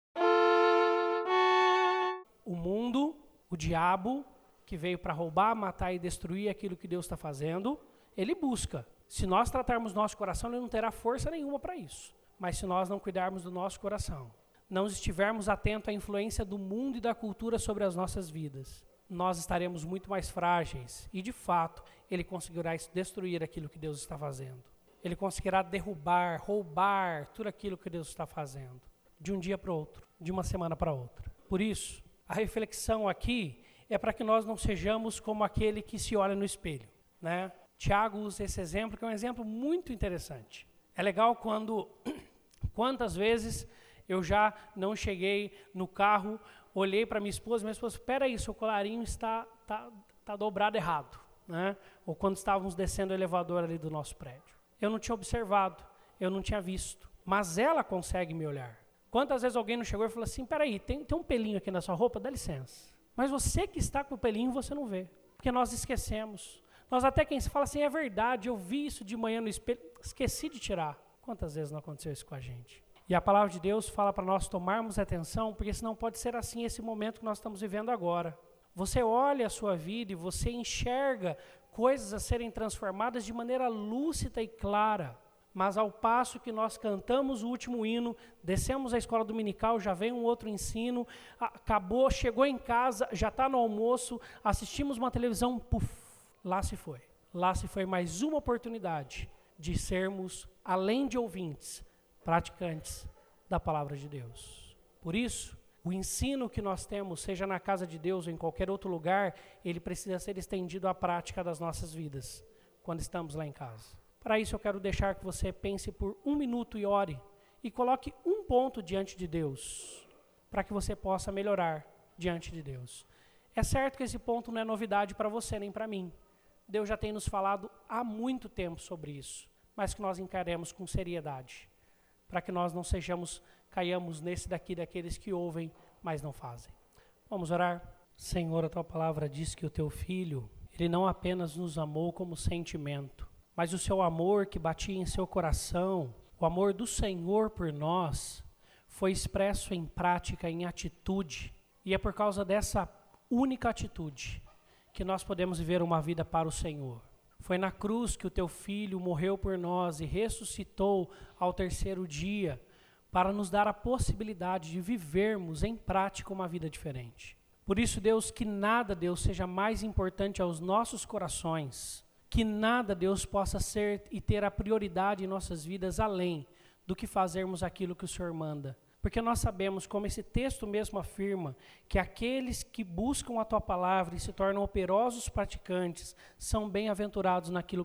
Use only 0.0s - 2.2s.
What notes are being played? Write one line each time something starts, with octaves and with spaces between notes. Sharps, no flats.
F4 A4
F#4 A5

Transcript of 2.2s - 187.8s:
o mundo, o diabo, que veio para roubar, matar e destruir aquilo que Deus está fazendo, ele busca. Se nós tratarmos nosso coração, ele não terá força nenhuma para isso. Mas se nós não cuidarmos do nosso coração, não estivermos atentos à influência do mundo e da cultura sobre as nossas vidas, nós estaremos muito mais frágeis e, de fato, ele conseguirá destruir aquilo que Deus está fazendo. Ele conseguirá derrubar, roubar tudo aquilo que Deus está fazendo, de um dia para outro, de uma semana para outra. Por isso, a reflexão aqui é para que nós não sejamos como aquele que se olha no espelho. Né? Tiago usa esse exemplo, que é um exemplo muito interessante. É legal quando Quantas vezes eu já não cheguei no carro, olhei para minha esposa, minha esposa, espera aí, seu colarinho está, está, está dobrado errado. Né? Ou quando estávamos descendo o elevador ali do nosso prédio. Eu não tinha observado, eu não tinha visto. Mas ela consegue me olhar. Quantas vezes alguém não chegou e falou assim, peraí, tem, tem um pelinho aqui na sua roupa, dá licença. Mas você que está com o pelinho, você não vê. Porque nós esquecemos. Nós até quem se fala assim, é verdade, eu vi isso de manhã no espelho, esqueci de tirar. Quantas vezes não aconteceu isso com a gente? E a palavra de Deus fala para nós tomarmos atenção, porque senão pode ser assim esse momento que nós estamos vivendo agora. Você olha a sua vida e você enxerga coisas a serem transformadas de maneira lúcida e clara. Mas ao passo que nós cantamos o último hino, descemos a escola dominical, já vem um outro ensino, acabou, chegou em casa, já está no almoço, assistimos uma televisão, puf, lá se foi. Lá se foi mais uma oportunidade de sermos, além de ouvintes, praticantes da palavra de Deus. Por isso, o ensino que nós temos, seja na casa de Deus ou em qualquer outro lugar, ele precisa ser estendido à prática das nossas vidas, quando estamos lá em casa. Para isso, eu quero deixar que você pense por um minuto e ore, e coloque um ponto diante de Deus, para que você possa melhorar diante de Deus. É certo que esse ponto não é novidade para você nem para mim. Deus já tem nos falado há muito tempo sobre isso, mas que nós encaremos com seriedade, para que nós não sejamos, caiamos nesse daqui daqueles que ouvem, mas não fazem. Vamos orar? Senhor, a tua palavra diz que o teu filho, ele não apenas nos amou como sentimento, mas o seu amor que batia em seu coração, o amor do Senhor por nós, foi expresso em prática, em atitude, e é por causa dessa única atitude que nós podemos viver uma vida para o Senhor. Foi na cruz que o teu filho morreu por nós e ressuscitou ao terceiro dia para nos dar a possibilidade de vivermos em prática uma vida diferente. Por isso, Deus, que nada, Deus, seja mais importante aos nossos corações, que nada, Deus, possa ser e ter a prioridade em nossas vidas além do que fazermos aquilo que o Senhor manda. Porque nós sabemos, como esse texto mesmo afirma, que aqueles que buscam a tua palavra e se tornam operosos praticantes são bem-aventurados naquilo